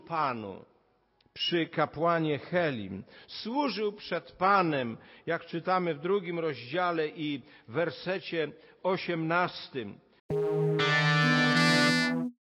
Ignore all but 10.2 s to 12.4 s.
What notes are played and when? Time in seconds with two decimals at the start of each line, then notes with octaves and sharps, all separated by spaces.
10.30 D#3 G#4
10.80 D3 D5
11.22 B3
11.55 E3 D4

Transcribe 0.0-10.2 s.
Panu przy kapłanie Helim, służył przed Panem, jak czytamy w drugim rozdziale i wersecie osiemnastym,